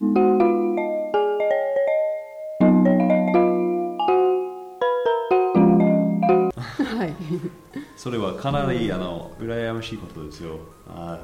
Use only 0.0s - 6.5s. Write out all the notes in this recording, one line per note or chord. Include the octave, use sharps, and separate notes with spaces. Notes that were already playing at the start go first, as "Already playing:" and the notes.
Already playing: G#3 B3 D#4
F#4 F#5
F4 F5
D#5
G#4 G#5
D#5
C#5
C#5
D#5
F#3 B3 D#4 D#5
C#5
F5
D#5
D#5
F4 F5
G#5
F#4 F#5
B4 B5
A#4 A#5
F#4 F#5
F3 G#3 C#4 F4 F5
D#5
F5
F#4 F#5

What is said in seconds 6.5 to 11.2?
はい、それはかなりあの羨ましいことですよあ。